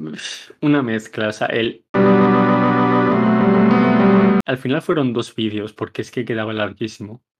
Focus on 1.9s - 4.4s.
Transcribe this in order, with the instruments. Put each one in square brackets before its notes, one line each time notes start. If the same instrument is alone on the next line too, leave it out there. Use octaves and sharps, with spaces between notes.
[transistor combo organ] B2 F#3 B3 D4 [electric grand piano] G3
[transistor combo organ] B2 F#3 C4 [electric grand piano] A3
[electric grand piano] A3
G3
A3
B3
A3
G3
A3